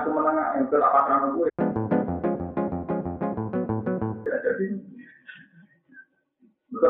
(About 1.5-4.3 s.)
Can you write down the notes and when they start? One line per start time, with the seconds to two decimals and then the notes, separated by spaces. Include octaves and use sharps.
1.59 F3 G#3 B3 D4
1.76 A2
1.91 F3 G#3 B3 D4
2.08 F2
2.24 F3 G#3 C#4 F4
2.40 F2
2.57 F3 G#3 C#4 F4
2.72 F2
2.89 F3 G#3 C#4 F4
3.05 F2
3.21 F3 G#3 C#4 F4
3.37 A2
3.53 F#3 B3
3.69 A2
3.86 F#3 B3
4.02 A2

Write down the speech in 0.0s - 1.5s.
aku menengah, yang apa terang gue